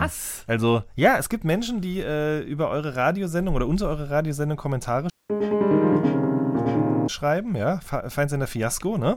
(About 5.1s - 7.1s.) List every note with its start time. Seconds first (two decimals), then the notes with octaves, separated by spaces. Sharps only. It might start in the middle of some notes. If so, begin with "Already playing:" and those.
5.30 G#3
5.40 G#3
5.51 G#3
5.61 G3
5.71 D#3
5.82 F3
5.93 D#3
6.03 C#3
6.13 C3
6.23 C3
6.55 A#2
6.65 C#3
6.75 D#3
6.86 C3